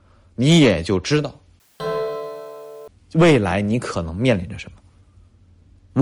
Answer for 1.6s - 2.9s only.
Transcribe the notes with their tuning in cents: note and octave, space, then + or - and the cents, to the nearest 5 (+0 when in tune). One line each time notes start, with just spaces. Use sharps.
D3 +0 C5 -25 E5 +0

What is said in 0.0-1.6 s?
你也就知道